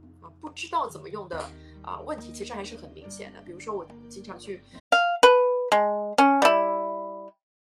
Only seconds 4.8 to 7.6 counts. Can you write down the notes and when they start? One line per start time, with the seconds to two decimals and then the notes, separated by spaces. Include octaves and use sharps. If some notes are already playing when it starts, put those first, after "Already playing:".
4.92 F5
5.23 B4
5.72 G#3
6.18 C#4
6.42 G3 E4